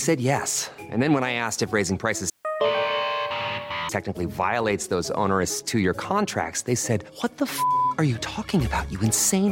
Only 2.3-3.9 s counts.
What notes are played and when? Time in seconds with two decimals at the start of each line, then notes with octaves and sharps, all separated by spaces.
2.45 D#5
2.61 A3 A#4 C5 D5
2.73 G5 C#6
3.31 G#2 B2
3.70 E2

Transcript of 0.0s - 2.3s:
said yes. And then when I asked if raising prices